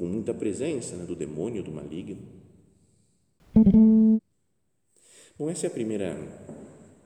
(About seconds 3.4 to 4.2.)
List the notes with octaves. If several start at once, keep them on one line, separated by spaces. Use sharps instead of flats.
A3
G3
A3